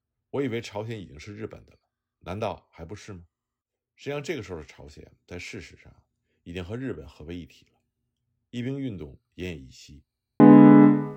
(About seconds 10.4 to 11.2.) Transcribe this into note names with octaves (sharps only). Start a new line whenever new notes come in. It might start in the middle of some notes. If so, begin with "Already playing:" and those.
Already playing: D3 G#3 B3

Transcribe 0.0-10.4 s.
：“我以为朝鲜已经是日本的了，难道还不是吗？”实际上，这个时候的朝鲜在事实上已经和日本合为一体了。义兵运动奄奄一息，